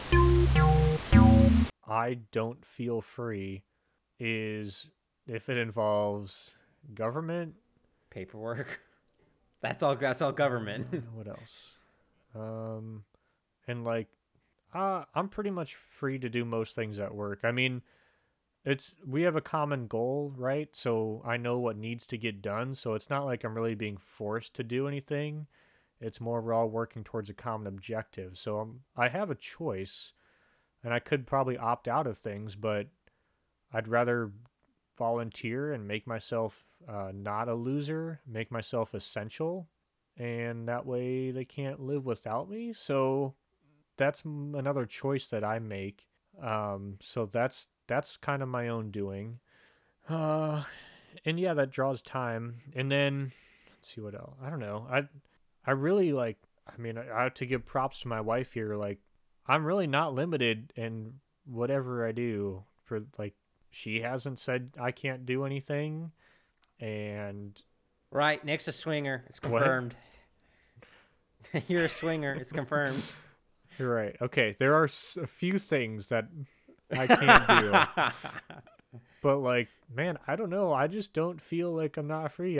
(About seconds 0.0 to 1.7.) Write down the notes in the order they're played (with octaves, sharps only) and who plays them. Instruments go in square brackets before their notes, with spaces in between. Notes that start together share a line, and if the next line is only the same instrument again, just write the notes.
[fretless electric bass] C2 [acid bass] F4
[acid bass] D#3
[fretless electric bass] D#2 A3 B3 [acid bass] A2